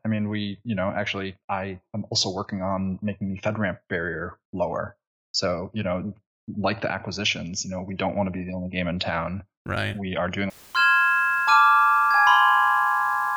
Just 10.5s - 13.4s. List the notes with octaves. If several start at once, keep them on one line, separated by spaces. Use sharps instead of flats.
C6 F6 G#6 E7
A5 D6 F6 D#7
G#5 G#6
B5 C6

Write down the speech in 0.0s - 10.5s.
I mean, we, you know, actually, I am also working on making the FedRAMP barrier lower. So, you know, like the acquisitions, you know, we don't want to be the only game in town. Right. We are doing